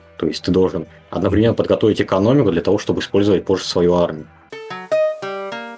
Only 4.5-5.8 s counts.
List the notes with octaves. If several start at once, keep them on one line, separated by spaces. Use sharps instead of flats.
A4
F#3
D#5
G3
A#3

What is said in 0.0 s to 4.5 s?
То есть ты должен одновременно подготовить экономику для того, чтобы использовать позже свою армию.